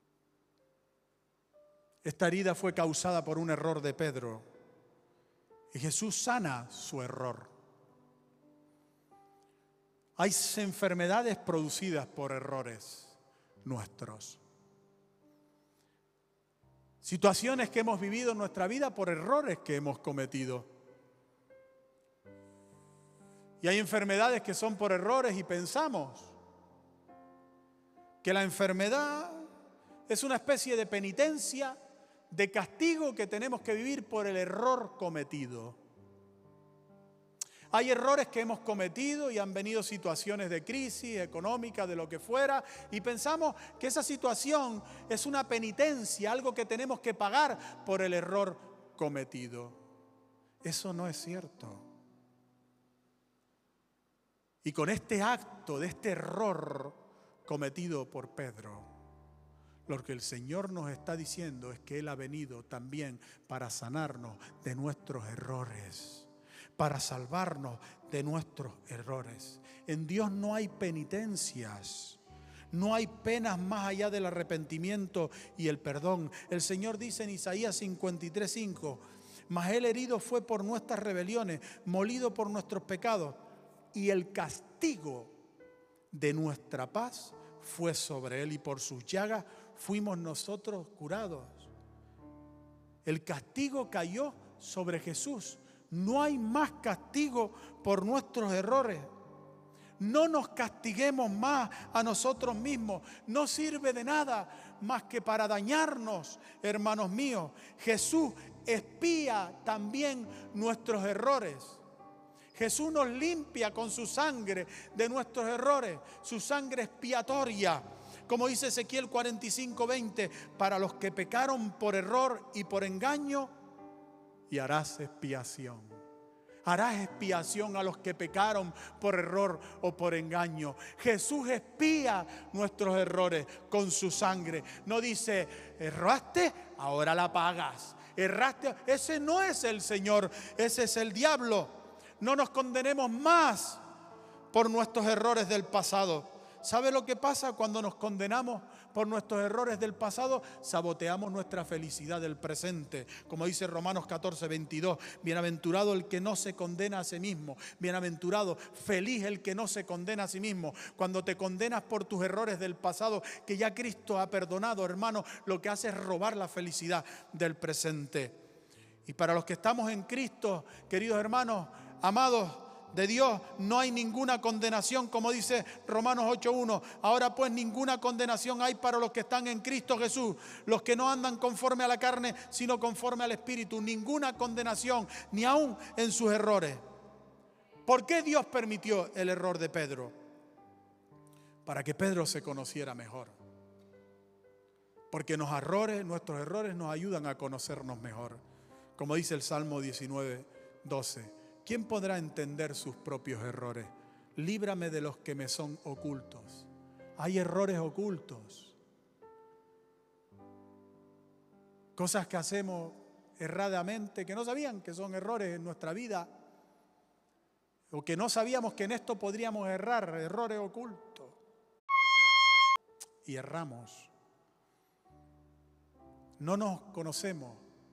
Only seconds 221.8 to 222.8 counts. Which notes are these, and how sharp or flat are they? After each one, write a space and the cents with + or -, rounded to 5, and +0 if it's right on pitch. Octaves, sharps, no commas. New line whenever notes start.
C6 +45